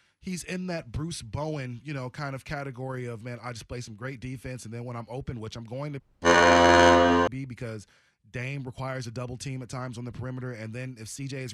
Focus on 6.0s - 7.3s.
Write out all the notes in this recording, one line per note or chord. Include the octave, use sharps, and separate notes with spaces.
F2
F2